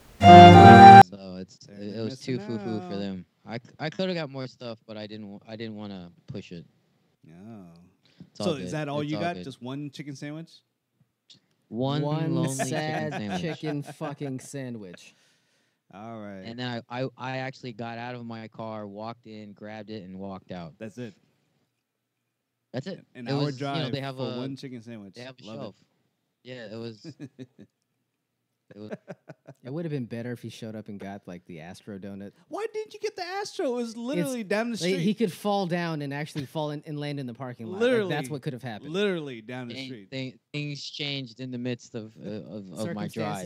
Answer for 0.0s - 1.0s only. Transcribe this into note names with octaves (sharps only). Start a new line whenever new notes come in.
G2 F3 F5
A#2 G3 G5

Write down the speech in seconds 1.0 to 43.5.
So it's They're it, it was too missing foo foo for them. I, I could have got more stuff, but I didn't wa- I didn't want to push it. Oh. It's So all is good. that all It's you got? good. Just one chicken sandwich? one, One lonely sad chicken sandwich. chicken fucking sandwich. All right. And then I, I I actually got out of my car, walked in, grabbed it, and walked out. That's it. That's it. An It hour was, drive You know, they have for a one chicken sandwich. they have a Love it. shelf. Yeah, it was. it was It would have been better if he showed up and got like the Astro donut. Why didn't you get the Astro? It was literally down the Like, street. he could fall down and actually fall in, and land in the parking lot. Like, literally. that's what could have happened. Literally down the thing- street. thing- things changed in the midst of uh, of, of my Circumstances drive.